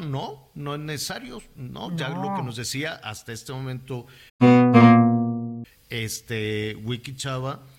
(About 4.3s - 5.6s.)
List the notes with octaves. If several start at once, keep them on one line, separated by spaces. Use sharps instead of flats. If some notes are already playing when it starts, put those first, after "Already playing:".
B2 B3
A#2 A#3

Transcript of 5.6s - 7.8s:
este Wiki Chava,